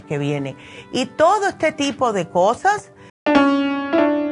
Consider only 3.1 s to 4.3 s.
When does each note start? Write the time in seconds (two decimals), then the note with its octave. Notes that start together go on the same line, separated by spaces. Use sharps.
3.26 D4
3.35 C#4
3.93 E4
3.98 D4